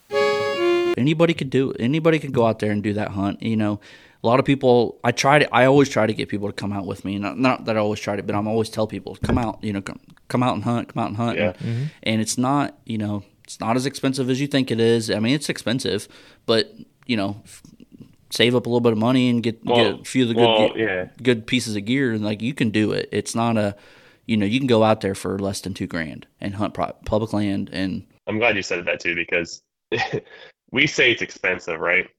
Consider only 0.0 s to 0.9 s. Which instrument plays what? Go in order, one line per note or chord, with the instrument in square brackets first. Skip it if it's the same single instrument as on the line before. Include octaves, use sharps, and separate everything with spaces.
[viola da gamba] G#4 C#5
F4